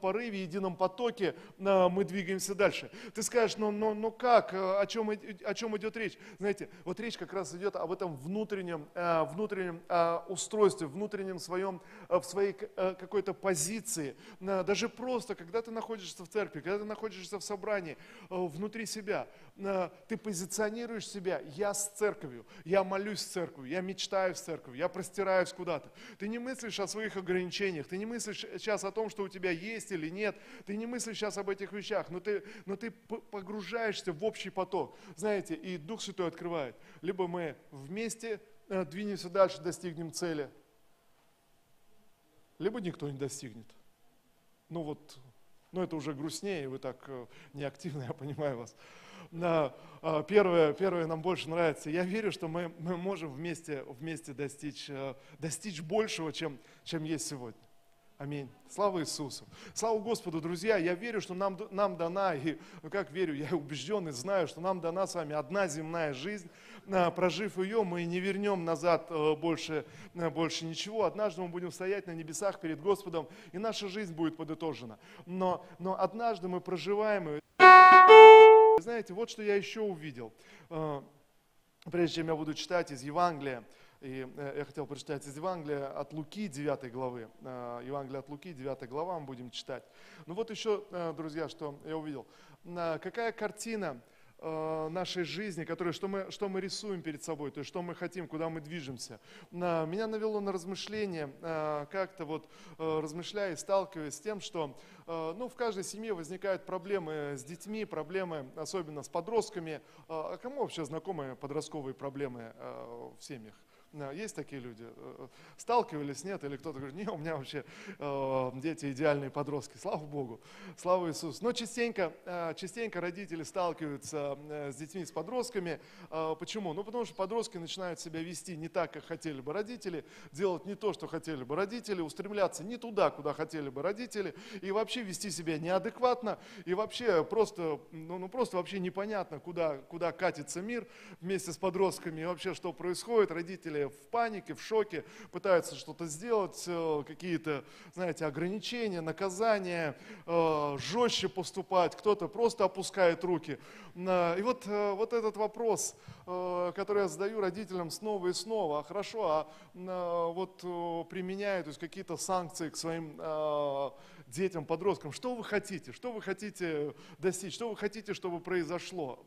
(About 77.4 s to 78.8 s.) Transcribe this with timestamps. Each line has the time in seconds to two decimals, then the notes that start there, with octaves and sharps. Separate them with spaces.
77.60 F#4
78.08 A4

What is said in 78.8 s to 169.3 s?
И знаете, вот что я еще увидел. Э, прежде чем я буду читать из Евангелия, и э, я хотел прочитать из Евангелия от Луки, 9 главы. Э, Евангелие от Луки, 9 глава, мы будем читать. Ну вот еще, э, друзья, что я увидел. Какая картина нашей жизни, которые, что, мы, что мы рисуем перед собой, то есть что мы хотим, куда мы движемся. Меня навело на размышление, как-то вот размышляя и сталкиваясь с тем, что ну, в каждой семье возникают проблемы с детьми, проблемы особенно с подростками. А кому вообще знакомы подростковые проблемы в семьях? Есть такие люди? Э, сталкивались, нет? Или кто-то говорит, не, у меня вообще э, дети идеальные подростки. Слава Богу, слава Иисусу. Но частенько, э, частенько родители сталкиваются э, с детьми, с подростками. Э, почему? Ну, потому что подростки начинают себя вести не так, как хотели бы родители, делать не то, что хотели бы родители, устремляться не туда, куда хотели бы родители, и вообще вести себя неадекватно, и вообще просто, ну, ну просто вообще непонятно, куда, куда катится мир вместе с подростками, и вообще что происходит. Родители в панике, в шоке, пытаются что-то сделать, э, какие-то, знаете, ограничения, наказания, э, жестче поступать, кто-то просто опускает руки. И вот, э, вот этот вопрос, который я задаю родителям снова и снова, а хорошо, а вот применяют то есть какие-то санкции к своим детям, подросткам, что вы хотите, что вы хотите достичь, что вы хотите, чтобы произошло?